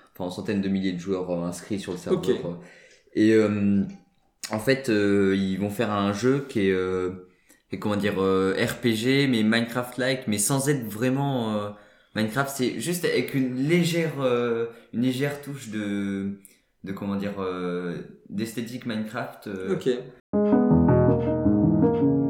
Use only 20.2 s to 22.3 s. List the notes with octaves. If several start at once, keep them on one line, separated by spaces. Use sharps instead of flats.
G#3
B3
E2
B2
A#3
D#4
G#2
E3
A#3
C#3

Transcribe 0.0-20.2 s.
enfin en centaines de milliers de joueurs euh, inscrits sur le serveur. Euh. Et euh, en fait euh, ils vont faire un jeu qui est, est, comment dire euh, RPG mais Minecraft-like, mais sans être vraiment euh, Minecraft. C'est juste avec une légère euh, une légère touche de de comment dire euh, d'esthétique Minecraft euh, Ok.